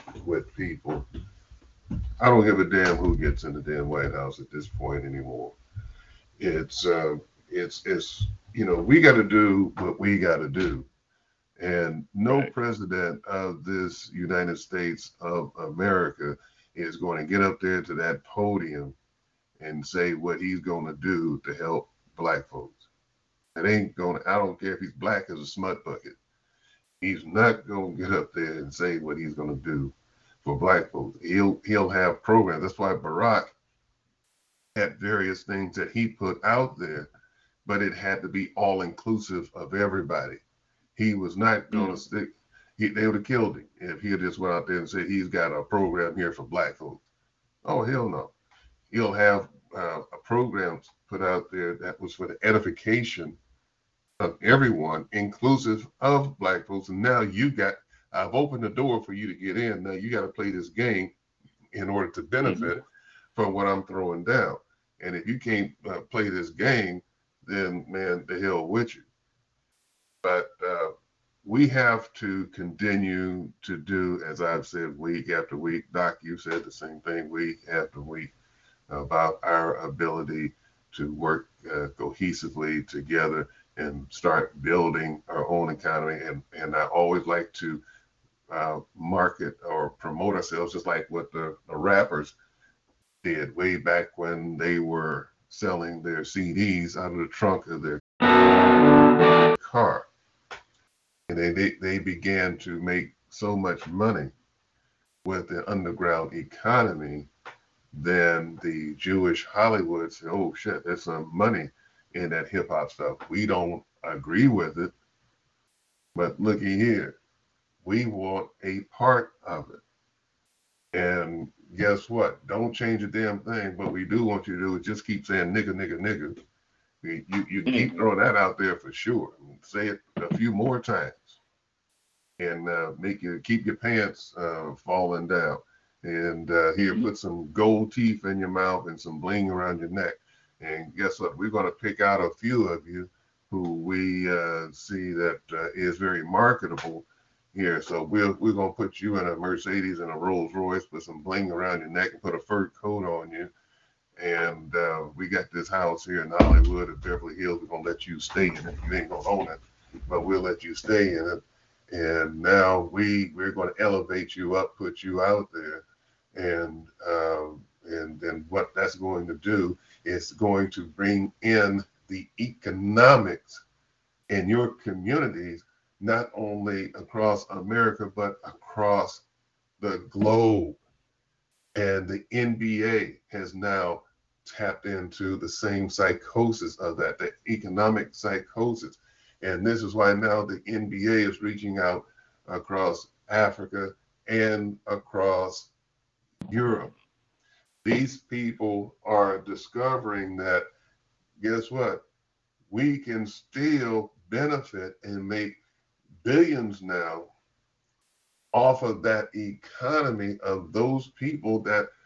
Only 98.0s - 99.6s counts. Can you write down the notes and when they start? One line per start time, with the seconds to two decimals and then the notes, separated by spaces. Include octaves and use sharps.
98.22 F#2 B3 F#4 A4
98.77 D3
99.19 E2 F#4 A4 D5